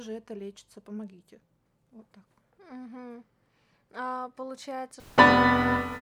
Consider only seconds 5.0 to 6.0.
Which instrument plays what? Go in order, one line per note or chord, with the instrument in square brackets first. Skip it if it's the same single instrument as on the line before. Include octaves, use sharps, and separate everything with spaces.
[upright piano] F1 B3 D5 B5 A6